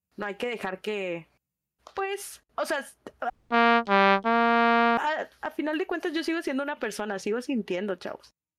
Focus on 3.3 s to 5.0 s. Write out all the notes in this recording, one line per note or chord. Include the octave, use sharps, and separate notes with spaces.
A#3
G3
A#3